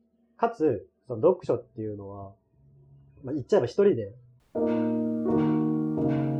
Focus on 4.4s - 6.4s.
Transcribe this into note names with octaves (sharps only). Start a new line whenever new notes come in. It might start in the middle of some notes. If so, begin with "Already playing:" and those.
A#2 A#3 D#4
D#3 A#3 F#4
C#3 A#3 D#4 F#4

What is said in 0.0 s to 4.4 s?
かつ、その読書っていうのは、まあ、言っちゃえば一人で